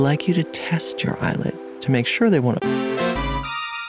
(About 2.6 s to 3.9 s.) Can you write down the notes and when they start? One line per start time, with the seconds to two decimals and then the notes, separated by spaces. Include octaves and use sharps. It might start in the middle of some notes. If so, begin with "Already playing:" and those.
2.62 C3 A3 G4
2.97 F3 A#3 F4 F#4 C5 E5
3.15 G#1 C#3 B5 D6
3.43 A#5 D6 D#6 F6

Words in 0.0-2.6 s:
like you to test your eyelid to make sure they won't